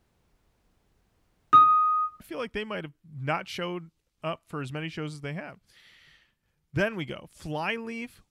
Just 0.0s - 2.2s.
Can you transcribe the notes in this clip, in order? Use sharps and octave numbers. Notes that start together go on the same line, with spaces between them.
D#6